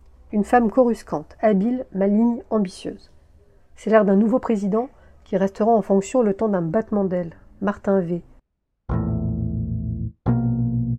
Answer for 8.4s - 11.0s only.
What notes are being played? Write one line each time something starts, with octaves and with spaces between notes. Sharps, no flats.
A#1 E2 A2
A#1 B2 A#3